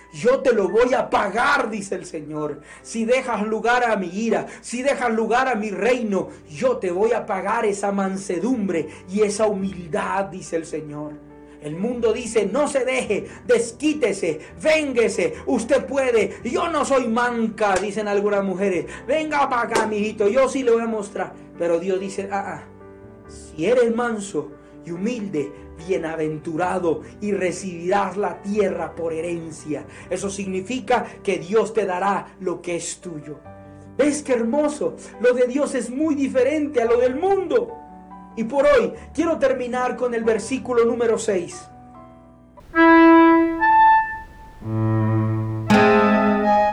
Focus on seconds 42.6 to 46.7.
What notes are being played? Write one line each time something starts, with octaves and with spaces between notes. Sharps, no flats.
E4
A5
A2
G#3 C4 E5 A5 D#6
D#5 G#5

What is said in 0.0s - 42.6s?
Yo te lo voy a pagar, dice el Señor. Si dejas lugar a mi ira, si dejas lugar a mi reino, yo te voy a pagar esa mansedumbre y esa humildad, dice el Señor. El mundo dice, no se deje, desquítese, vénguese, usted puede. Yo no soy manca, dicen algunas mujeres. Venga para acá, mijito, yo sí le voy a mostrar. Pero Dios dice, ah, ah, si eres manso y humilde, bienaventurado y recibirás la tierra por herencia. Eso significa que Dios te dará lo que es tuyo. ¿Ves qué hermoso? Lo de Dios es muy diferente a lo del mundo. Y por hoy quiero terminar con el versículo número 6.